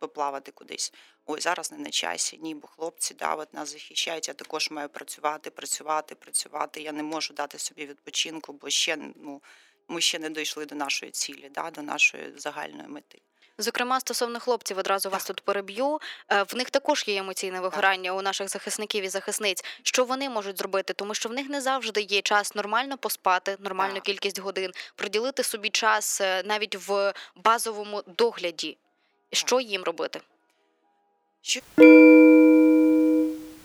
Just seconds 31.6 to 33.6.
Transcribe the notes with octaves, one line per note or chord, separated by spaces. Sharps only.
D#4 B4 D7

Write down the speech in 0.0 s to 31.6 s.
поплавати кудись. Ой, зараз не на часі. Ні, бо хлопці да, от нас захищають. Я також маю працювати, працювати, працювати. Я не можу дати собі відпочинку, бо ще ну ми ще не дійшли до нашої цілі, да, до нашої загальної мети. Зокрема, стосовно хлопців, одразу вас тут переб'ю. Е, в них також є емоційне вигорання у наших захисників і захисниць. Що вони можуть зробити? Тому що в них не завжди є час нормально поспати, нормальну кількість годин, приділити собі час е, навіть в базовому догляді. Що їм робити? Що